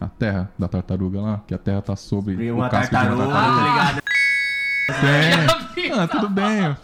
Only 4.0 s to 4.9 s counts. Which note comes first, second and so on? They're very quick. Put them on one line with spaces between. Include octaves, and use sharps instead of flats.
G#6 B6 C#7